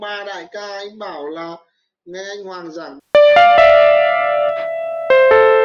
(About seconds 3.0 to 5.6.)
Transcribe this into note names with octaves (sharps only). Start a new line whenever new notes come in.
D5
F5
E5
C5
A4